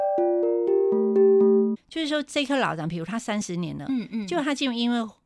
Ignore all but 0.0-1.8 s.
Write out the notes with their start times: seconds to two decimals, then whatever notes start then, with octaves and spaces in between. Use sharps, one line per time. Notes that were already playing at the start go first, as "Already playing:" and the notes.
Already playing: D5 G5
0.18 F4
0.43 A#4
0.67 G4
0.92 A3
1.16 G4
1.40 A3